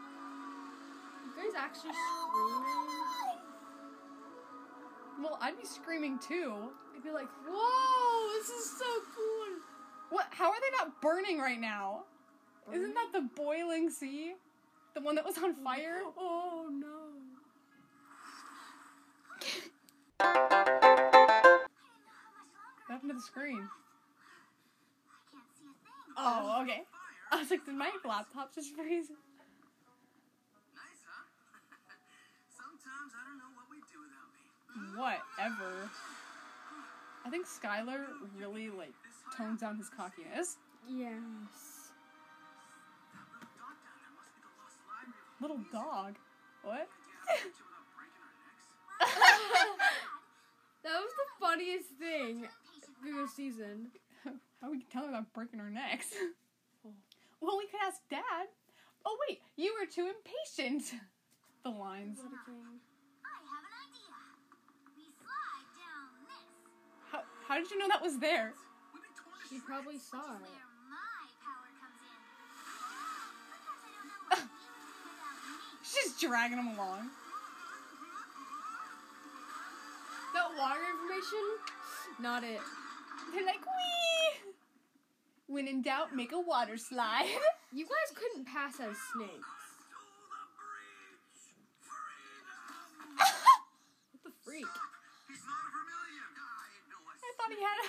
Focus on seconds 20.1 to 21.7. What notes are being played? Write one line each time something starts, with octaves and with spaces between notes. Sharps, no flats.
G3 F4
C3
G3 F4
C3
G3 C4 A4
C3
G3 C4 A4
A3
F4 C5